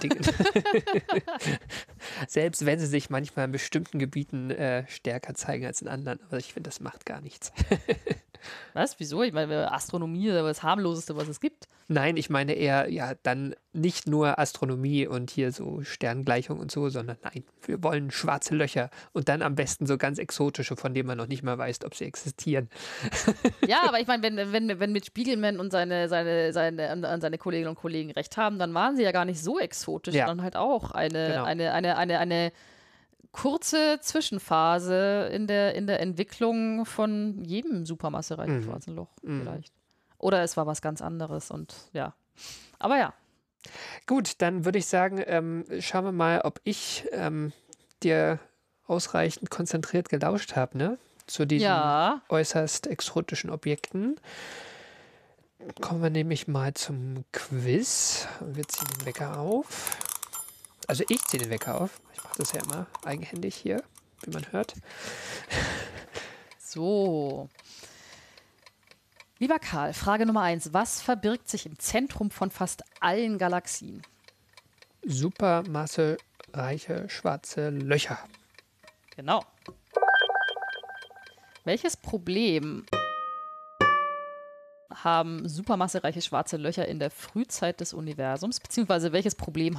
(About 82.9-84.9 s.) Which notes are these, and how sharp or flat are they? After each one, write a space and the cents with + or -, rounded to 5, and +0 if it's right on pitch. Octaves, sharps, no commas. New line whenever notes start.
D#5 -5
D5 -20